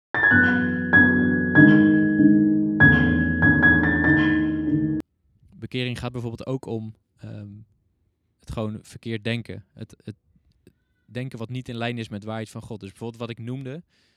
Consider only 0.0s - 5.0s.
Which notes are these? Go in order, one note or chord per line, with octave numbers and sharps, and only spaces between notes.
A6
G#6
F#2 E3 B3 F#6
F#2 E3 B3 G#6
D#3 G#3 D#4 G#6
D#3 G#3 D#4
E2 D#3 A3 C#4 G#6
E2 D#3 A3 C#4 G#6
G#6
A6
D#3 A3 D#4 A6
D#3 A3 D#4